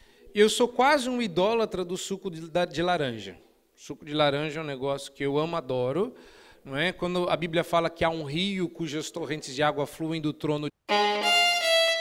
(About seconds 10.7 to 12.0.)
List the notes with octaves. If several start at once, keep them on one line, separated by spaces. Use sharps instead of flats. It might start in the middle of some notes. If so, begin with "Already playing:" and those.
G#3
F5
E5